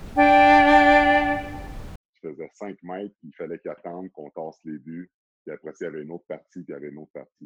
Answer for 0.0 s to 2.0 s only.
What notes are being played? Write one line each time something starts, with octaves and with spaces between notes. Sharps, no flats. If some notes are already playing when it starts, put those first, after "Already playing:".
D4 G5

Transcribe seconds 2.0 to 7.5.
je faisais 5 mètres, il fallait qu'ils attendent qu'on tasse les buts. Puis après, il y avait une autre partie, puis il y avait une autre partie.